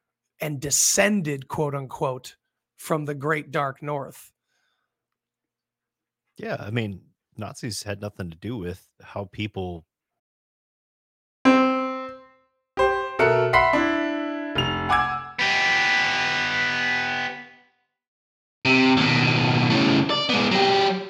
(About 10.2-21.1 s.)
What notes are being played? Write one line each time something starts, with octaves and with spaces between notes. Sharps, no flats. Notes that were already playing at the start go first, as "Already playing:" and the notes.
C4
G4 C5
B2 A4 A#4 E5 F#6 C#7
E5 F#5 B5 C6 B6 C7
D4 E4
F1 F7
F#5 G#5 D6 E6 G#6
B3 G4
C3
D#2 B2
A2 C#3
D5
G#3 B3
F#3 G4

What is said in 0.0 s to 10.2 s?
and descended, quote unquote, from the great dark north. Yeah, I mean, Nazis had nothing to do with how people